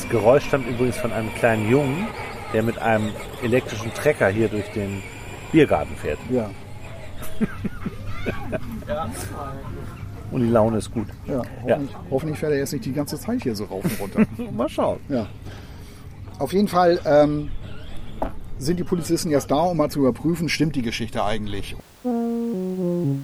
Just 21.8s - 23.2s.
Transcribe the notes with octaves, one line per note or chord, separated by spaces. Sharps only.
B3
A#3
F#3
F#3
F3
C#3